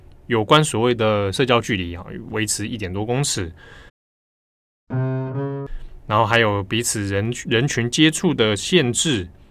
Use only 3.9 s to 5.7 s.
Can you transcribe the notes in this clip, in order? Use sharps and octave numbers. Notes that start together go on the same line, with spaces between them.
C3
C#3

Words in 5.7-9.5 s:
然后还有彼此人人群接触的限制，